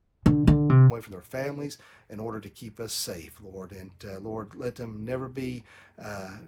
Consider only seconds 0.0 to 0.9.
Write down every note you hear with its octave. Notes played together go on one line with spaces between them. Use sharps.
D3
D3
C3